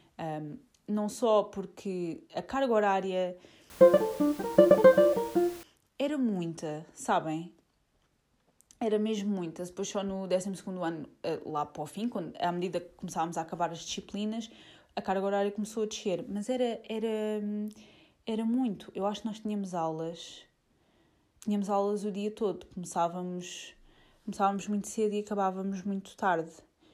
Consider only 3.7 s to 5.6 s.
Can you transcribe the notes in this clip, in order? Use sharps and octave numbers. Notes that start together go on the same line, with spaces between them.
F4 C5
D5
A4
D4
G4
A#4
F4 D5
D5
A4
C5
F4 D5
A#4
F4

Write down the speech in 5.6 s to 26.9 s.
era muita, sabem? Era mesmo muita. Depois, só no 12 ano, eh, lá para o fim, quando, à medida que começávamos a acabar as disciplinas, a carga horária começou a descer. Mas era, era, era muito. Eu acho que nós tínhamos aulas, tínhamos aulas o dia todo. Começávamos, começávamos muito cedo e acabávamos muito tarde.